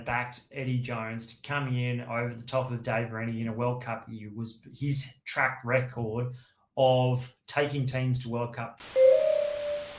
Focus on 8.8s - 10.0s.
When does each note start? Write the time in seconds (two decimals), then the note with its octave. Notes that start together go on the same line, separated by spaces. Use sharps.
8.96 C5
9.04 C#5
9.12 D#5
9.20 D5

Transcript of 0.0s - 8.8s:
backed Eddie Jones to come in over the top of Dave Rennie in a World Cup year was his track record of taking teams to World Cup